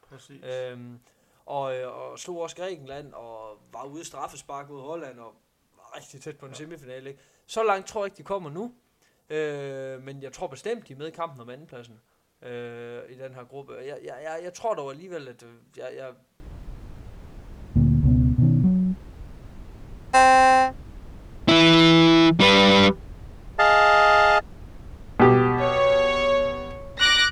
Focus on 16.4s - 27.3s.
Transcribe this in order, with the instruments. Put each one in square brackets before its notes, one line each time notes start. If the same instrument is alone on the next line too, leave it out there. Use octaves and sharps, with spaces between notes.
[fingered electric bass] D2 A#2
C#2 B2
B2 D#3
F#3
[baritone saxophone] C4
[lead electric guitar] E3 E4
G3 B4
[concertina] G#4 D#5 F5 A5
[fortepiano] B2 G4
[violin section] C#5
D6 F#6 A#6